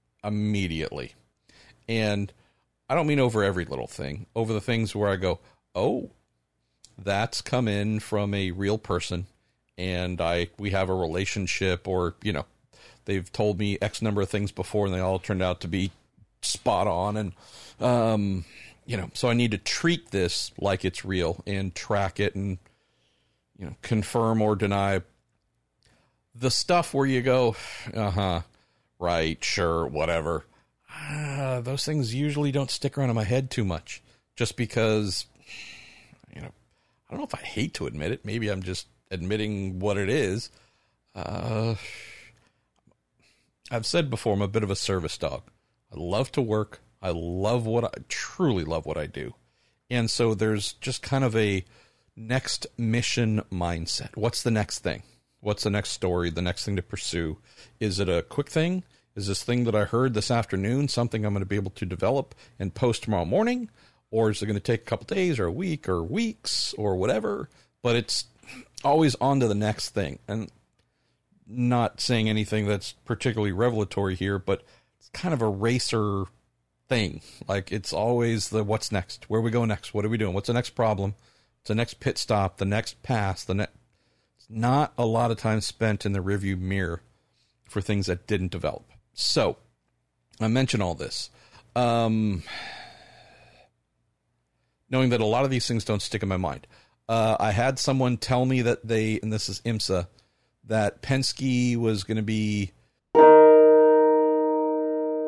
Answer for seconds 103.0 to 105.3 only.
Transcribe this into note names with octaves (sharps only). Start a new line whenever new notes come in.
D#4 A#4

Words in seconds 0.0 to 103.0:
immediately. And I don't mean over every little thing, over the things where I go, oh, that's come in from a real person and I we have a relationship or, you know, they've told me X number of things before and they all turned out to be spot on and um you know so i need to treat this like it's real and track it and you know confirm or deny the stuff where you go uh-huh right sure whatever uh, those things usually don't stick around in my head too much just because you know i don't know if i hate to admit it maybe i'm just admitting what it is uh I've said before, I'm a bit of a service dog. I love to work. I love what I truly love what I do. And so there's just kind of a next mission mindset. What's the next thing? What's the next story? The next thing to pursue? Is it a quick thing? Is this thing that I heard this afternoon something I'm going to be able to develop and post tomorrow morning? Or is it going to take a couple days or a week or weeks or whatever? But it's always on to the next thing. And not saying anything that's particularly revelatory here, but it's kind of a racer thing. Like it's always the what's next? Where we go next? What are we doing? What's the next problem? It's the next pit stop? The next pass? The next. It's not a lot of time spent in the rearview mirror for things that didn't develop. So I mention all this, um, knowing that a lot of these things don't stick in my mind. Uh, I had someone tell me that they, and this is IMSA, that Penske was going to be